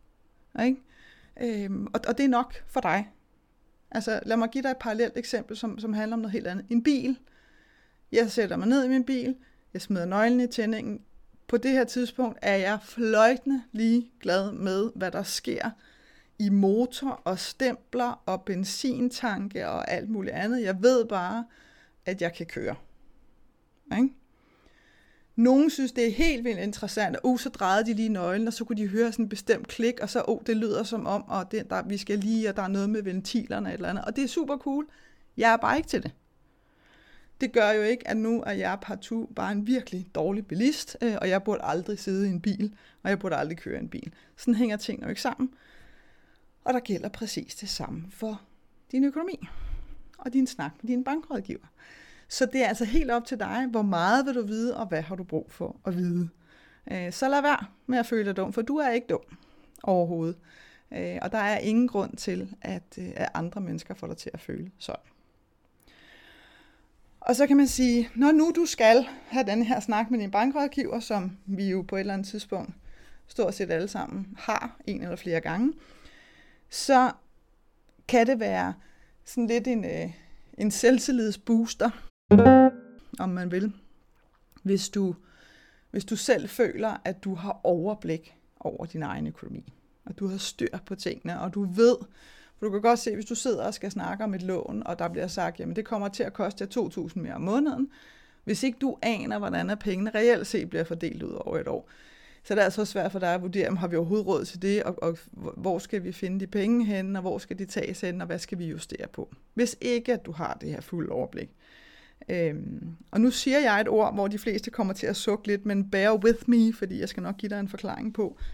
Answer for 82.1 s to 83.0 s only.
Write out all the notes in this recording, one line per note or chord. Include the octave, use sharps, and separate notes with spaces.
G#3
A#3
C4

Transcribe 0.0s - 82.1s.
Ikke? Øhm, og, og det er nok for dig. Altså lad mig give dig et parallelt eksempel, som, som handler om noget helt andet. En bil. Jeg sætter mig ned i min bil, jeg smider nøglen i tændingen. På det her tidspunkt er jeg fløjtende lige glad med, hvad der sker i motor og stempler og benzintanke og alt muligt andet. Jeg ved bare, at jeg kan køre. Ikke? Nogle synes, det er helt vildt interessant, og uh, så drejede de lige nøglen, og så kunne de høre sådan en bestemt klik, og så, oh, det lyder som om, og det, der, vi skal lige, og der er noget med ventilerne et eller andet, og det er super cool. Jeg er bare ikke til det. Det gør jo ikke, at nu er jeg partout bare en virkelig dårlig bilist, øh, og jeg burde aldrig sidde i en bil, og jeg burde aldrig køre en bil. Sådan hænger tingene jo ikke sammen. Og der gælder præcis det samme for din økonomi og din snak med din bankrådgiver. Så det er altså helt op til dig, hvor meget vil du vide, og hvad har du brug for at vide. Øh, så lad være med at føle dig dum, for du er ikke dum overhovedet. Øh, og der er ingen grund til, at, øh, at andre mennesker får dig til at føle sådan. Og så kan man sige, når nu du skal have den her snak med din bankrådgiver, som vi jo på et eller andet tidspunkt stort set alle sammen har en eller flere gange, så kan det være sådan lidt en, øh, en selvtillidsbooster,